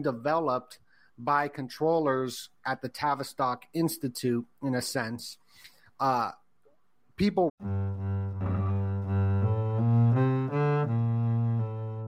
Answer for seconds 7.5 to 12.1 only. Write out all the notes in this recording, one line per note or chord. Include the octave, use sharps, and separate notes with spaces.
G2
G2
G2
G2
A2
A#2
C3
D3
A#2
A2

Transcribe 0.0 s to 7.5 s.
developed by controllers at the Tavistock Institute, in a sense. Uh, people